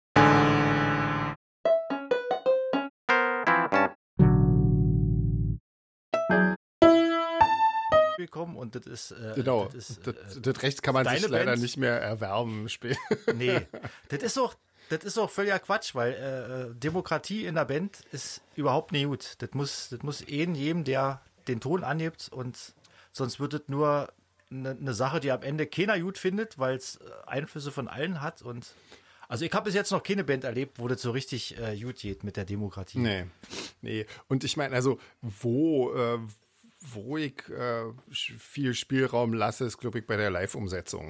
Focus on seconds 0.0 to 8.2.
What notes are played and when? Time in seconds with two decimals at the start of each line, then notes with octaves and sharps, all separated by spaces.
0.16 A1 G#2 D3 G#5
1.65 E5
1.90 C#4
2.11 B4
2.31 F#5
2.46 C5
2.73 C#4
3.09 B3 A#4 C5
3.47 E3 F3 C4 E4
3.72 G2 C#4 A5
4.19 A1 B2 D3 F#3
6.14 E5
6.30 E2 F#3 G#4 D5 G6 G#6
6.82 E4
7.41 A5
7.92 D#5